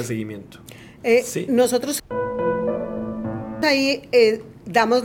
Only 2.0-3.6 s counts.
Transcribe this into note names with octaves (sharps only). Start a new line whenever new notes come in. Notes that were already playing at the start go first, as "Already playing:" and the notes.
A2 B4
F3 B4
A3 D5
A2
A2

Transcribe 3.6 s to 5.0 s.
ahí eh, damos